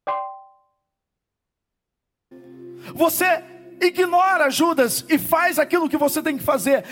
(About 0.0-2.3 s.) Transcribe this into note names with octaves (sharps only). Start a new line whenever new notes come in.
D5 G5 C6